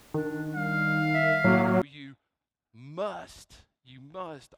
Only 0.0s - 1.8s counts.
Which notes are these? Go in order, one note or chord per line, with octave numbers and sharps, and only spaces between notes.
D#3 D4
G3 F5
E5
A2 F#3 A#3